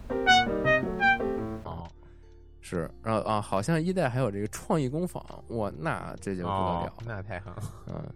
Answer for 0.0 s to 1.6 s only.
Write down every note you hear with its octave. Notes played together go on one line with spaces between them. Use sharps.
C4 G4 A#4
A#2 F#5
G3 A#3 D#4
C3 D#5
F#3 A3
A#2 G5
A3 C4 G4
A2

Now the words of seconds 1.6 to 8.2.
哦是，然后啊，好像一代还有这个创意工坊，哇，那这就不得哦了，，那太好了，嗯。